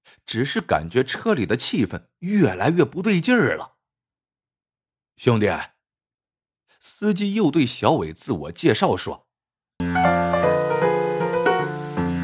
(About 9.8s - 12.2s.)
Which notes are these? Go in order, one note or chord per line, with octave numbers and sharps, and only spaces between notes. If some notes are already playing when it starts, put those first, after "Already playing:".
Already playing: F2
F#5
F3 D5 F5
D5
D3 B4 D#5
A#4
F3 G#4 B4
F3 A#4
B4
F#4 A#4
D3
F2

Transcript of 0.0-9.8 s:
只是感觉车里的气氛越来越不对劲儿了。兄弟，司机又对小伟自我介绍说